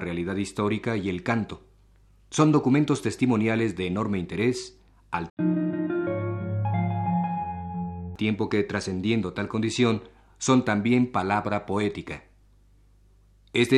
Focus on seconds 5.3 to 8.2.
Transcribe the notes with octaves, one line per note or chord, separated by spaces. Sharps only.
F3 D#4
D#4
F3 D#4
F4
G#2 C#5
G#2
G#5
F3 F5
G#5
F3 G#5
G#5
F2
F2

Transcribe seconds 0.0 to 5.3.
realidad histórica y el canto. Son documentos testimoniales de enorme interés, al